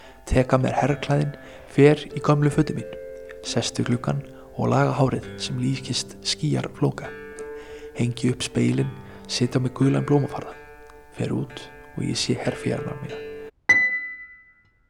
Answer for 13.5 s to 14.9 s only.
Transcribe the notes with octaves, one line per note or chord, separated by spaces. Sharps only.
B6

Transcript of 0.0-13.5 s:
teka mér herrklæðin, fer í gamlu fötu mín, sest við glukkan og laga hárið sem líkist skýjar flóka. Hengi upp speilin, sitja með gulan blómafarða, fer út og ég sé herrfjörðar mína.